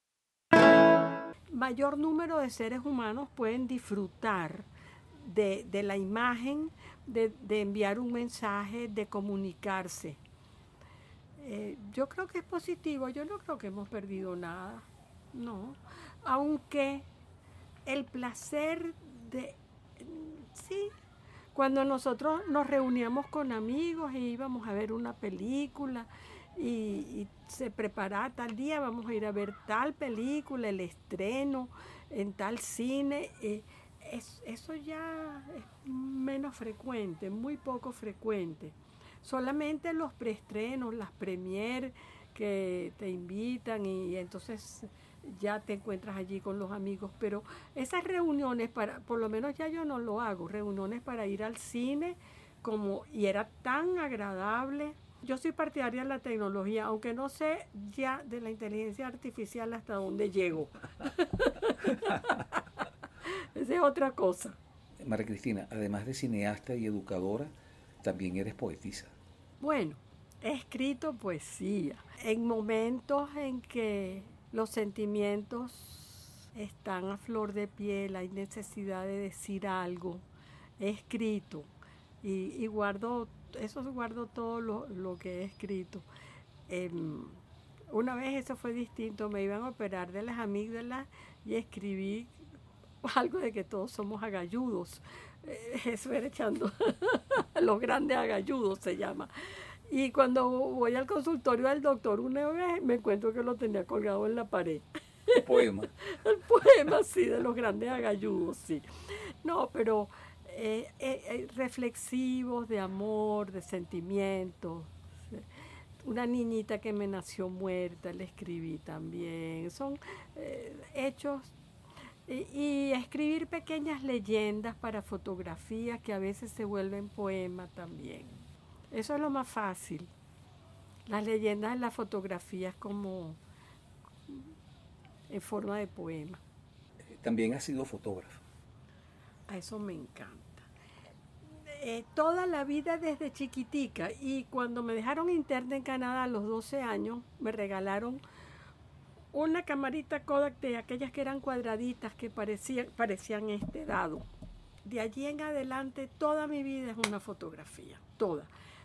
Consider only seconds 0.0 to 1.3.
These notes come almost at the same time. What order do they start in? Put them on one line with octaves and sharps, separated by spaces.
E4 A3 E3 C#4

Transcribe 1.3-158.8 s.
mayor número de seres humanos pueden disfrutar de, la imagen, de, enviar un mensaje, de comunicarse. Eh, yo creo que es positivo, yo no creo que hemos perdido nada, no, aunque el placer de, sí, cuando nosotros nos reuníamos con amigos y íbamos a ver una película y, se preparaba tal día, vamos a ir a ver tal película, el estreno en tal cine. Eh, eso ya es menos frecuente, muy poco frecuente. Solamente los preestrenos, las premier que te invitan y, entonces ya te encuentras allí con los amigos, pero esas reuniones para, por lo menos ya yo no lo hago, reuniones para ir al cine como y era tan agradable. Yo soy partidaria de la tecnología, aunque no sé ya de la inteligencia artificial hasta dónde llego. Esa es otra cosa. María Cristina, además de cineasta y educadora, también eres poetisa. Bueno, he escrito poesía en momentos en que los sentimientos están a flor de piel, hay necesidad de decir algo. He escrito y, guardo, eso guardo todo lo, que he escrito. Em, una vez eso fue distinto, me iban a operar de las amígdalas y escribí algo de que todos somos agalludos. Eh, eso era echando los grandes agalludos se llama. Y cuando voy al consultorio del doctor una vez, me encuentro que lo tenía colgado en la pared. El poema. el poema, sí, de los grandes agalludos, sí. No, pero eh, eh, eh, reflexivos de amor, de sentimientos. Una niñita que me nació muerta, le escribí también. Son hechos y, escribir pequeñas leyendas para fotografías que a veces se vuelven poema también. Eso es lo más fácil. Las leyendas en las fotografías como en forma de poema. También ha sido fotógrafo. A eso me encanta. Eh, toda la vida desde chiquitica y cuando me dejaron interna en Canadá a los 12 años, me regalaron una camarita Kodak de aquellas que eran cuadraditas que parecían, parecían este dado. De allí en adelante toda mi vida es una fotografía, toda.